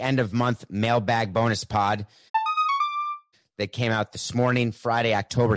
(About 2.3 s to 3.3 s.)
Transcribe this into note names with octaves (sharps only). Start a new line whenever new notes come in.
A5
D#6
D#6
C#6
D6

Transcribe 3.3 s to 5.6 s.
that came out this morning, Friday, October